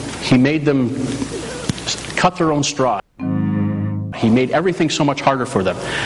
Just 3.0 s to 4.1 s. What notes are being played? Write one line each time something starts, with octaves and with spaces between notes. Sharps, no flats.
G#2 D#3 F#3 C4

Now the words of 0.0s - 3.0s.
He made them cut their own straw.